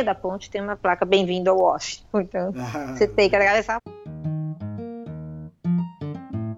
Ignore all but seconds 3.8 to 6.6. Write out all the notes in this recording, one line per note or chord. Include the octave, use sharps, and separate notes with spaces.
G#4
D#2
D#3
G#2
A#3
D#2
F3
A#5
D3
C4
A2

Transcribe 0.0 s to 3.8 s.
da ponte tem uma placa bem-vindo ao Washington, então ah, você tem que atravessar a